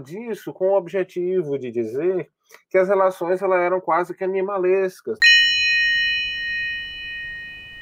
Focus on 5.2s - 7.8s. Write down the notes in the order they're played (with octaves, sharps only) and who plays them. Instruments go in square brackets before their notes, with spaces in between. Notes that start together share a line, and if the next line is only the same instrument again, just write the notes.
[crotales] A#6 D#7 F#7